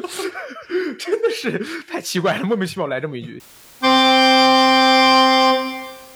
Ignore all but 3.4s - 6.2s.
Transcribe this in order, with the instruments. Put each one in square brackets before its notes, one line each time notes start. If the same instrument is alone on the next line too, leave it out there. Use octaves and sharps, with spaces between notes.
[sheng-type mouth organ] C4 C6 D6 G6